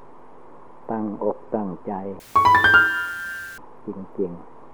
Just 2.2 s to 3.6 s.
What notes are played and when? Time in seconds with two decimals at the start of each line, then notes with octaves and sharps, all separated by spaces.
2.36 C#6
2.45 B5
2.55 A6
2.64 G6
2.74 F6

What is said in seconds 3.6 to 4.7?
จริง